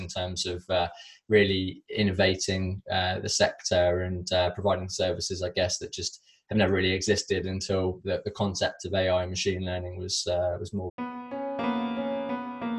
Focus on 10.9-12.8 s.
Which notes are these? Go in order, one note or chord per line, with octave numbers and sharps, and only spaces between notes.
B3
C#4
A#3
B3
C#4
B3
A#3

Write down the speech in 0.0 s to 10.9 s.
in terms of uh, really innovating uh, the sector and uh, providing services i guess that just have never really existed until the, the concept of AI and machine learning was uh, was more